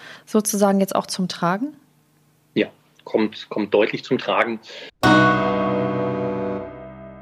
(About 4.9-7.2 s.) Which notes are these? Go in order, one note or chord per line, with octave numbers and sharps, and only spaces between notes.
C2 G2 B2 D#4 F#4 C#6